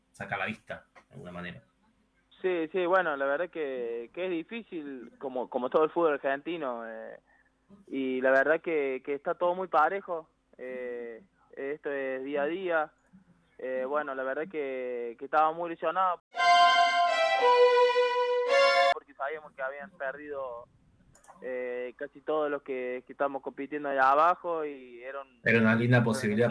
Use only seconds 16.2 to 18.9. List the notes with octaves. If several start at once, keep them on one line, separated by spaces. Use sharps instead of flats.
F5 F#5 C6 G6
E5 G5
B4
C#5 F5 C6 A6